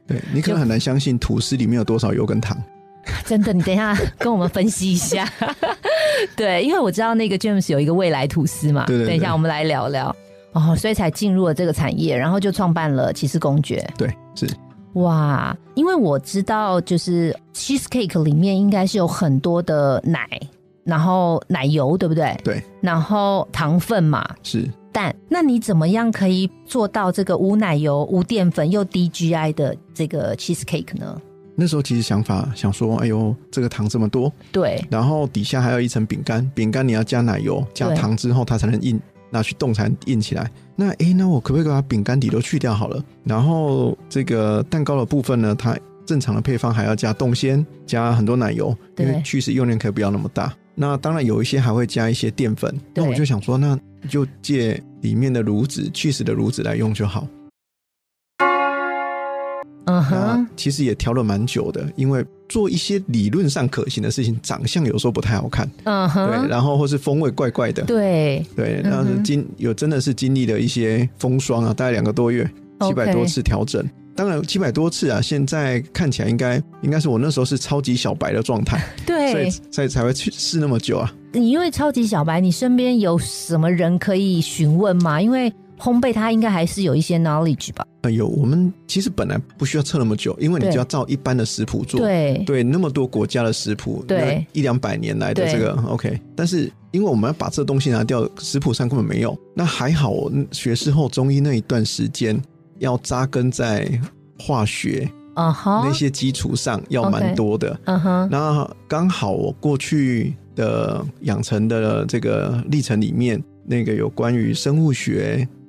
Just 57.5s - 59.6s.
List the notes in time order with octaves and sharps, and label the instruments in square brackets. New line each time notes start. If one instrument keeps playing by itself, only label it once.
[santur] C#4 F4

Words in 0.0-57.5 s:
对你可能很难相信吐司里面有多少油跟糖。真的，你等一下跟我们分析一下。对，因为我知道那个 James 有一个未来吐司嘛。对对。等一下我们来聊聊。哦，所以才进入了这个产业，然后就创办了骑士公爵。对，是。哇，因为我知道，就是 cheese cake 里面应该是有很多的奶，然后奶油，对不对？对。然后糖分嘛。是。蛋，那你怎么样可以做到这个无奶油、无淀粉又低 GI 的这个 cheese cake 呢？那时候其实想法想说，哎呦，这个糖这么多，对，然后底下还有一层饼干，饼干你要加奶油、加糖之后，它才能印拿去冻才印起来。那诶，那我可不可以把饼干底都去掉好了？然后这个蛋糕的部分呢，它正常的配方还要加冻鲜，加很多奶油，因为去时用量可以不要那么大。那当然有一些还会加一些淀粉。那我就想说，那就借里面的炉子去时的炉子来用就好。